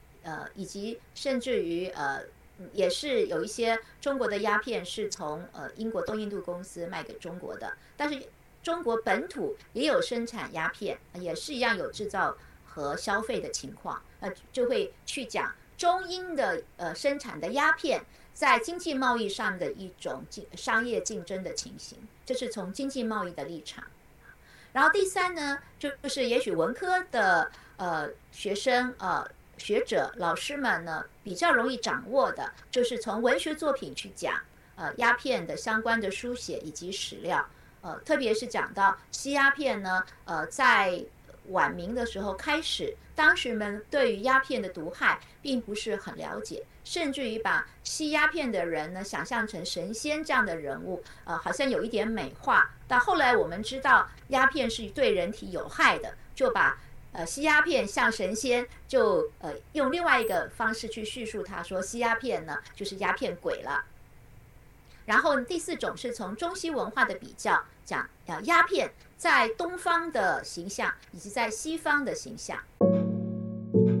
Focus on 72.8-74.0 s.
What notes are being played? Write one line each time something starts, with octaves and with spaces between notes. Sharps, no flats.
A2 F#3 C#5
A#2 F#3 A4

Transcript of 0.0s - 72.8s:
呃，以及甚至于呃，也是有一些中国的鸦片是从呃英国东印度公司卖给中国的，但是中国本土也有生产鸦片，也是一样有制造和消费的情况，呃，就会去讲中英的呃生产的鸦片在经济贸易上的一种竞商业竞争的情形，这是从经济贸易的立场。然后第三呢，就是也许文科的呃学生呃。学者、老师们呢，比较容易掌握的，就是从文学作品去讲，呃，鸦片的相关的书写以及史料，呃，特别是讲到吸鸦片呢，呃，在晚明的时候开始，当时们对于鸦片的毒害并不是很了解，甚至于把吸鸦片的人呢，想象成神仙这样的人物，呃，好像有一点美化。到后来我们知道鸦片是对人体有害的，就把。呃，吸鸦片像神仙，就呃用另外一个方式去叙述，他说吸鸦片呢就是鸦片鬼了。然后第四种是从中西文化的比较讲，呃鸦片在东方的形象以及在西方的形象。